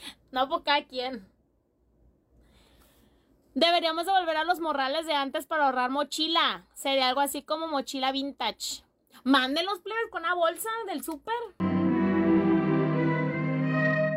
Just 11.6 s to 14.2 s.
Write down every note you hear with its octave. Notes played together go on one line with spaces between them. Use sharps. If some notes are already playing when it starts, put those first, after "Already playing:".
Already playing: G2 D#3 F#3 C4 E4
F#2 E3 G3 B3 E4 F#4
G4
D#3 G3 C4 E4
B4
D#3 G3 C4 C5
D#5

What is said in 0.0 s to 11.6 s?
No por cada quien. Deberíamos de volver a los morrales de antes para ahorrar mochila. Sería algo así como mochila vintage. Manden los plebes con una bolsa del súper.